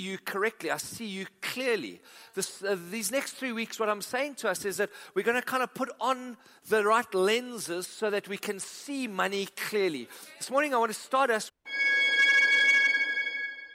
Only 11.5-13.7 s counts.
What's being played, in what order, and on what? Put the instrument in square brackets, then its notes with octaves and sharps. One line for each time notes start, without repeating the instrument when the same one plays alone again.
[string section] G#6 C#7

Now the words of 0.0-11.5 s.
you correctly. I see you clearly. This, uh, these next three weeks, what I'm saying to us is that we're going to kind of put on the right lenses so that we can see money clearly. This morning, I want to start us